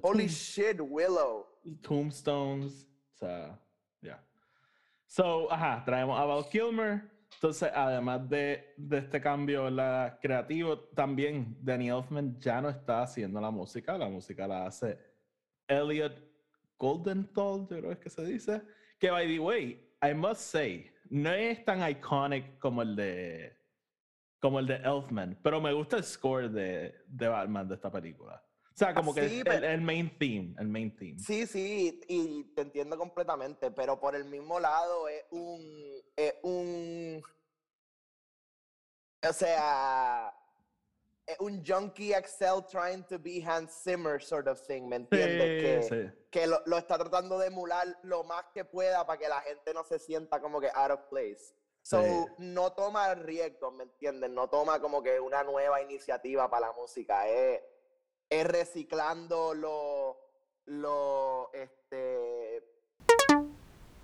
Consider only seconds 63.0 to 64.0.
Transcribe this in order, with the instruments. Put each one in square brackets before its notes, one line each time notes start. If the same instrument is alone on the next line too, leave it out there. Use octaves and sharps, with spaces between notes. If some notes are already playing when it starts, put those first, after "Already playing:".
[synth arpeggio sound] A#4
C#5
D4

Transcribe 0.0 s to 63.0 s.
Holy shit, Willow. Tombstones. O sea, ya. Yeah. So, ajá, traemos a Val Kilmer entonces, además de, de este cambio la, creativo, también Danny Elfman ya no está haciendo la música, la música la hace Elliot Goldenthal, yo creo que se dice. Que, by the way, I must say, no es tan iconic como el de como el de Elfman, pero me gusta el score de, de Batman de esta película. O sea, como que es el, main theme, el main theme. Sí, sí, y te entiendo completamente, pero por el mismo lado es un, es un, o sea, es un junkie Excel trying to be Hans Zimmer sort of thing, ¿me entiendes? que, que lo, lo, está tratando de emular lo más que pueda para que la gente no se sienta como que out of place. So, no toma riesgo, ¿me entiendes? No toma como que una nueva iniciativa para la música. Es, es reciclando los lo, este,